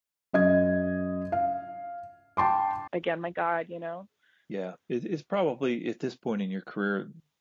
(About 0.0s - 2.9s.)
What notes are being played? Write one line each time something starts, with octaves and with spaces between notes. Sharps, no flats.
F#2 D#5 G#6
F5
G5 A5 C6 D6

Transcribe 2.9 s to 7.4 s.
Again, my God, you know. Yeah, it, it's probably at this point in your career,